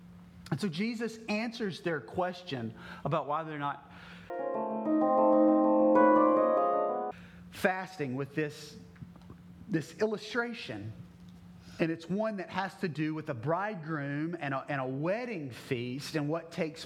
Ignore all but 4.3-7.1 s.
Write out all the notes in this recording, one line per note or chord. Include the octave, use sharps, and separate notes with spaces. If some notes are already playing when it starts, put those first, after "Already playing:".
Already playing: F4 A#4 C5
C#4
A3
A3
D#4
C4
A3
D#4
C4
A3
F3
A#3 B4 C#5
F4
C5 D5
C#4
C#5 D#5
A#3
G#3 D#5 F5
D4
B3